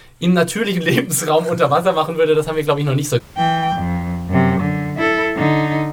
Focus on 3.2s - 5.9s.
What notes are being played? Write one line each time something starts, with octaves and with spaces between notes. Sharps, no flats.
E3 G5
F2
F#2 C3
D3
E4 A4
D3 D#4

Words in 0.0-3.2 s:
im natürlichen Lebensraum unter Wasser machen würde, das haben wir, glaube ich, noch nicht so